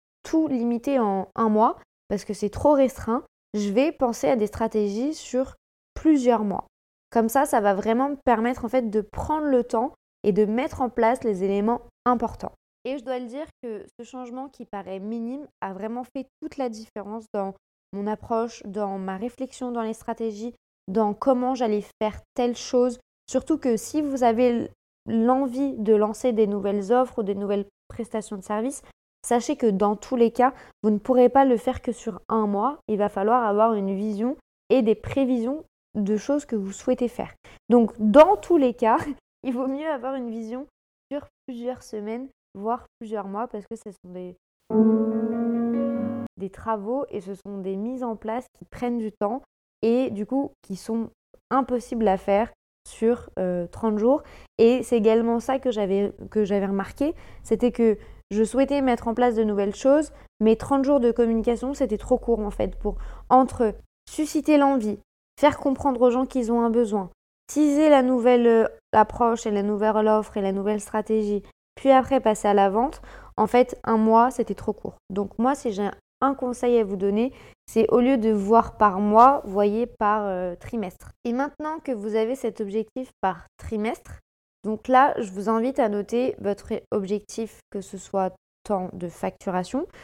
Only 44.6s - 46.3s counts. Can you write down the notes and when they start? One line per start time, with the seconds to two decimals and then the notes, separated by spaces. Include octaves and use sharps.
44.70 A3 A#3
44.91 C#4
45.11 A#3
45.32 A#3
45.54 A#3
45.74 C#4
45.95 G#2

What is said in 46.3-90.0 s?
travaux et ce sont des mises en place qui prennent du temps et du coup qui sont impossibles à faire sur 30 euh, jours. Et c'est également ça que j'avais, que j'avais remarqué, c'était que je souhaitais mettre en place de nouvelles choses, mais 30 jours de communication, c'était trop court en fait, pour entre susciter l'envie, faire comprendre aux gens qu'ils ont un besoin, teaser la nouvelle euh, approche et la nouvelle offre et la nouvelle stratégie, puis après passer à la vente, en fait, un mois, c'était trop court. Donc moi, si j'ai un conseil à vous donner, c'est au lieu de voir par mois, voyez par euh, trimestre. Et maintenant que vous avez cet objectif par trimestre, donc là, je vous invite à noter votre objectif, que ce soit temps de facturation.